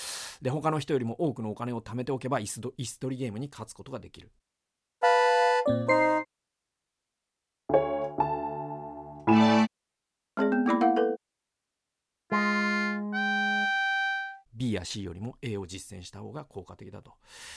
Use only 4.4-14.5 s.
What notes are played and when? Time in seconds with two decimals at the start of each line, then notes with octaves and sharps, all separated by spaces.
5.03 B4 F5 A5 B5
5.66 A#2 C4 D5
5.88 D#4 C5 C7
7.69 D2 C#5
8.18 D2 A5
9.27 A2 A3 D5 G#5 A5 E7
10.37 G#3 C4 G#4 D5
10.52 B3
10.66 A#3 E4 D5 B5
10.81 E4 A#4 F5 F#5
10.96 A4 B4
12.32 G#3 F4
13.14 G5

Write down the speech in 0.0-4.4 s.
で他の人よりも多くのお金を貯めておけばイスイストリゲームに勝つことができる。